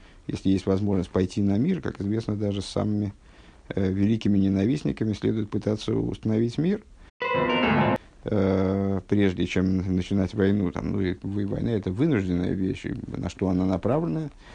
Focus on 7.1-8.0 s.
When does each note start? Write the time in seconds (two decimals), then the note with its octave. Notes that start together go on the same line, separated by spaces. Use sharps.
7.22 B4 C5
7.34 B1 F2
7.49 A#4
7.63 D2 G#2 G#4 A4
7.77 F2 A#2 C4